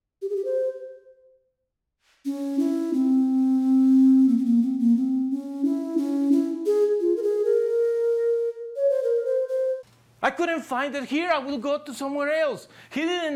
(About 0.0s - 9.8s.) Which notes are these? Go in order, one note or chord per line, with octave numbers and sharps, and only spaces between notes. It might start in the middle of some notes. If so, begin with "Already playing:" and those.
G4
G#4
G4
C5
C#4
E4
C4
A#3
C4
A#3
C4
A#3
C4
C#4
E4
C#4
E4
G#4
F4
A#4
G#4
A#4
C#5
C5
A#4
C5
C5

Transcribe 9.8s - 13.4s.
I couldn't find it here, I will go to somewhere else. He didn't